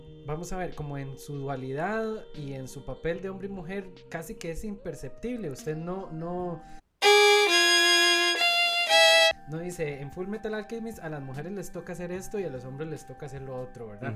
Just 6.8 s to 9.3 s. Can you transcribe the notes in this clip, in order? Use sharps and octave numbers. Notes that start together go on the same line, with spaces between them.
G#4 D6
F4 G#6
F5
E5 G#5